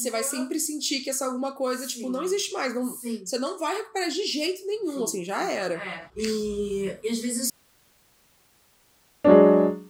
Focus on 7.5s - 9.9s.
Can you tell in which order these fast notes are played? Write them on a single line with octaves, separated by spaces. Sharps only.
D4 F#3 G#3